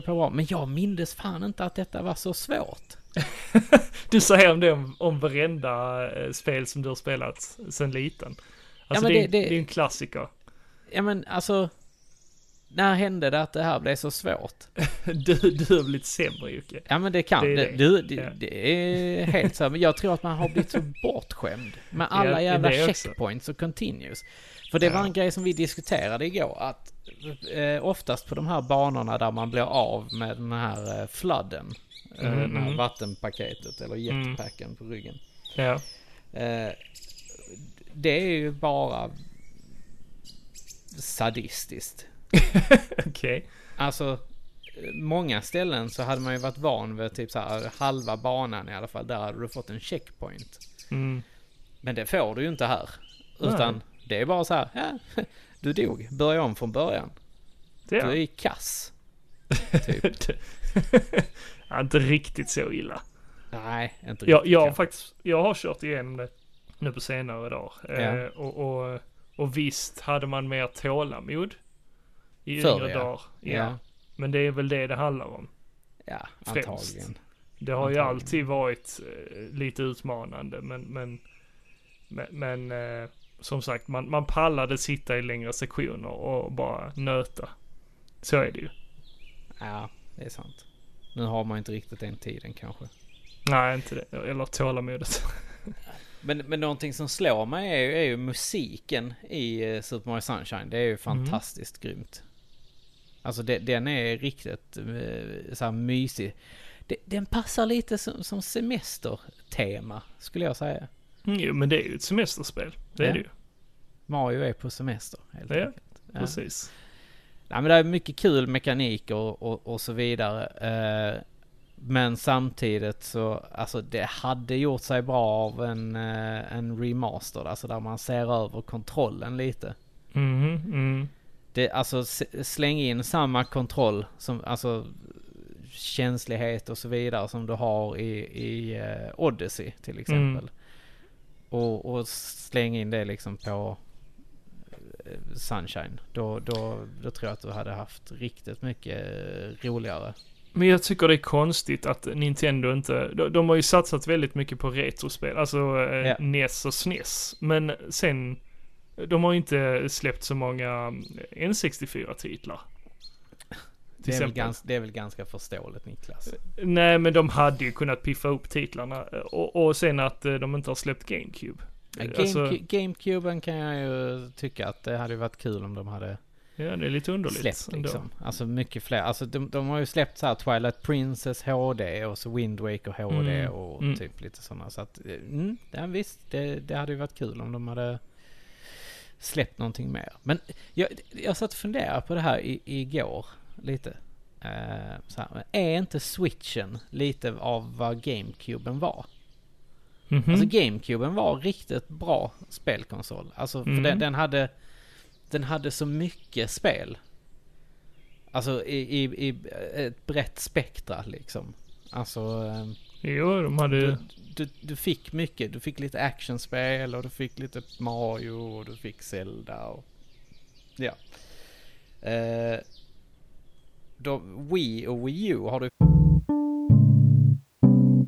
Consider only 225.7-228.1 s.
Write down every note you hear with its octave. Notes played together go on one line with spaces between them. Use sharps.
E1 A#1 D3 E3
D4
A2 C#3 G#3
C3 G3 B3 C#4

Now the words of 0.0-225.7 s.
på bra. Men jag mindes fan inte att detta var så svårt. Du säger om det om, om varenda eh, spel som du har spelat sen liten. Alltså men det, det- det är en klassiker. Ja men alltså, när hände det att det här blev så svårt? Du, du har blivit sämre Jocke. Ja men det kan, Det är det. Du, det, Ja. det är helt så. här, Men jag tror att man har blivit så bortskämd med alla Ja, jävla checkpoints och continues. För det Ja. var en grej som vi diskuterade igår, att eh, oftast på de här banorna där man blir av med den här eh, fladden, eh, Mm, den här mm. vattenpaketet eller jetpacken på ryggen. Ja. Eh, det är ju bara sadistiskt. Okej. Alltså, eh, många ställen så hade man ju varit van vid typ så här halva banan i alla fall. Där hade du fått en checkpoint. Mm. Men det får du ju inte här. Utan det är bara så här, ja, du dog, börja om från början. Det är Du är kass. Typ. ja, inte riktigt så illa. Nej, inte Jag, riktigt jag har kanske. faktiskt, jag har kört igenom det nu på senare dagar. Eh, Ja. och, och, och visst hade man mer tålamod i Förr, yngre ja. dagar. Ja. Ja, Men det är väl det det handlar om. ja Främst. antagligen. Det har ju Antagligen. alltid varit eh, lite utmanande men, men, men, men eh, som sagt man, man pallade sitta i längre sektioner och bara nöta. Så är det ju. Ja, det är sant. Nu har man inte riktigt den tiden kanske. Nej, inte det. Eller tålamodet. Men, men någonting som slår mig är ju, är ju musiken i eh, Super Mario Sunshine. Det är ju fantastiskt grymt. Alltså det, den är riktigt eh, så här mysig. Det, den passar lite som, som semestertema skulle jag säga. Mm, jo, men det är ju ett semesterspel. Det är Ja. det ju. Mario är på semester helt Ja, enkelt. Ja. Precis. Nej, men det är mycket kul mekanik och, och, och så vidare. Eh, men samtidigt så, alltså det hade gjort sig bra av en, eh, en remaster. Alltså där man ser över kontrollen lite. Mhm, mm. Det, alltså släng in samma kontroll som, alltså känslighet och så vidare som du har i, i eh, Odyssey till exempel. Och, och släng in det liksom på eh, Sunshine. Då, då, då tror jag att du hade haft riktigt mycket eh, roligare. Men jag tycker det är konstigt att Nintendo inte, de, de har ju satsat väldigt mycket på retrospel, alltså Ja. NES och SNES. Men sen, de har inte släppt så många N64-titlar. Det är, väl exempel. gans, det är väl ganska förståeligt Niklas. Nej, men de hade ju kunnat piffa upp titlarna. Och, och sen att eh, de inte har släppt GameCube. Ja, Alltså- Gamecube, Gamecuben kan jag ju tycka att det hade varit kul om de hade Ja, det är lite underligt släppt ändå. liksom. Alltså mycket fler. Alltså de, de har ju släppt så här Twilight Princess HD och så Wind Waker HD Mm, och mm. typ lite sådana. Så att, eh, mm, ja, visst, det, det hade ju varit kul om de hade släppt någonting mer. Men jag, jag satt och funderade på det här i, igår lite. Eh, så här, är inte switchen lite av vad GameCuben var? Mhm. Alltså GameCuben var riktigt bra spelkonsol. Alltså för Mm. den, den hade Den hade så mycket spel. Alltså i, i, i ett brett spektra liksom. Alltså eh, Jo, de hade du, du, du fick mycket. Du fick lite actionspel och du fick lite Mario och du fick Zelda och... Ja. Eh, då, Wii och Wii U har du